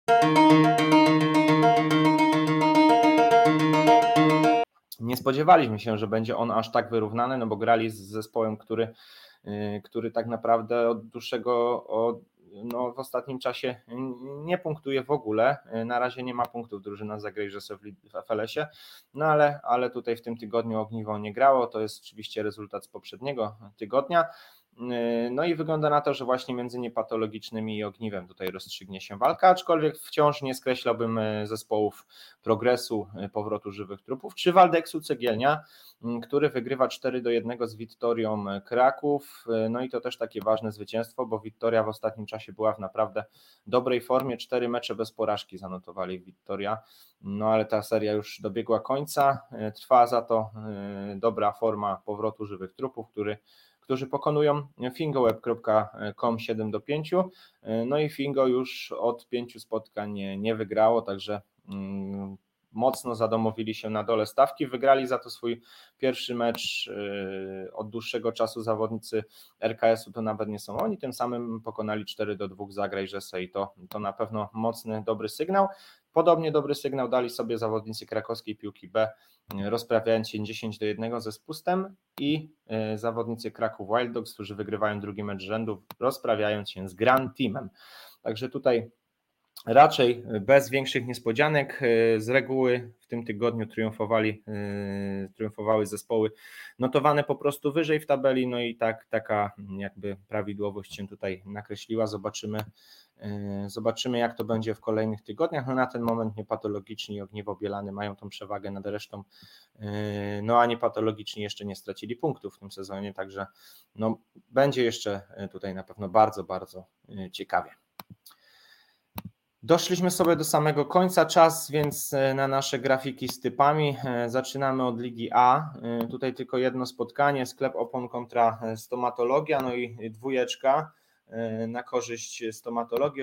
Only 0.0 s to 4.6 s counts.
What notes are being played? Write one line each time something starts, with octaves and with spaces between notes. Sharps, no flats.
A#3
D#3
D#4
D#3
A#3
D#3
D#4
D#3
D#3
D#4
D#3
A#3
D#3
D#3
D#4
D#4
D#3
D#3
D#4
D#4
A#3
D#4
A#3
A#3
D#3
D#3
D#4
A#3
A#3
D#3
D#4
A#3